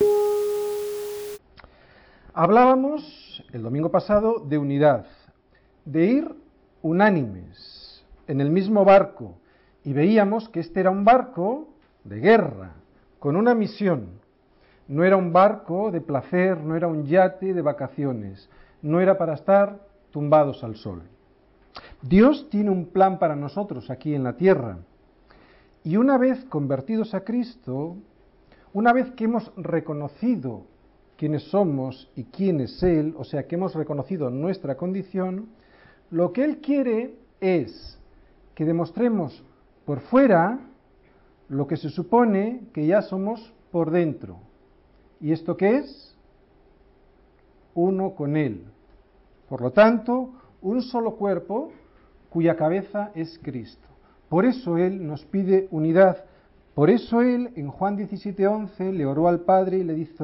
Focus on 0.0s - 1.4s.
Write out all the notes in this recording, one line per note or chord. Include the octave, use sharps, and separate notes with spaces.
G#4